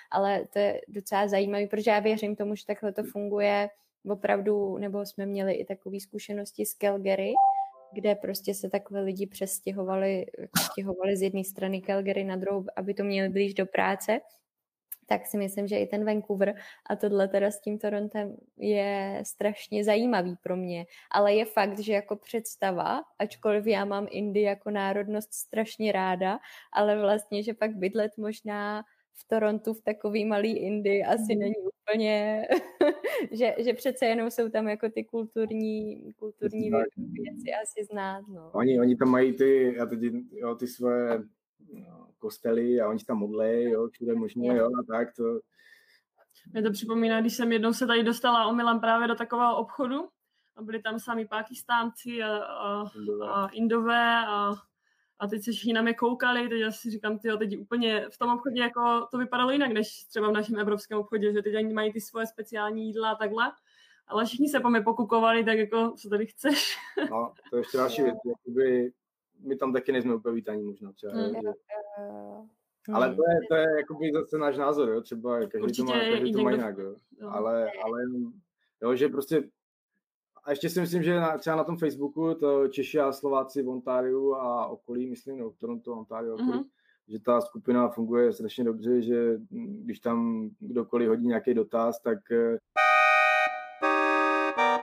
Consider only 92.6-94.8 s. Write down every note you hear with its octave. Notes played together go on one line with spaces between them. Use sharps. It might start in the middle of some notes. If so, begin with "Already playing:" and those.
D#5 F#5 G5 D#6
D#4 G4 C#5 D#6
B3 A#4 D5 G5 A#5 D6